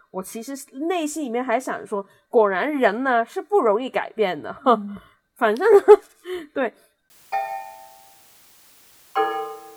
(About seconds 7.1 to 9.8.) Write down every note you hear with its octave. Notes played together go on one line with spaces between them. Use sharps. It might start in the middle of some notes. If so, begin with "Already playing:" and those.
E5 G5 A5
E4 A4 A#4 D5 G5 C6